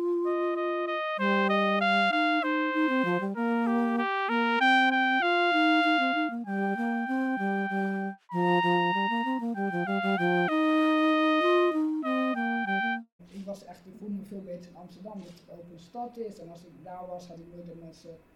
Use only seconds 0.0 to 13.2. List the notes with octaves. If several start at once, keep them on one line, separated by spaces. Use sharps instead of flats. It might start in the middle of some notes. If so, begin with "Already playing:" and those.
Already playing: F4
D#5
D#5
D#5
G3 C5
D#5
F5
D#4 F5
D#4 C5
D#4
C4
F3
G3
A#3 A#4
G4
G4
A#3 A#4
C4 G5
G5
F4 F5
D#4
D#4
C4
D#4
A#3
G3 G5
A#3
C4
G3
G3
F3 A#5
F3
G3
A#3
C4
A#3
G3 G5
F3
G3 F5
G3
F3 G5
D#4 D#5
F4
D#4
C4 D#5
A#3 G5
G3 G5
A#3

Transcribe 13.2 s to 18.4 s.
Ik was echt, ik voelde me veel beter in Amsterdam, dat het een stad is. En als ik daar was, had ik dat mensen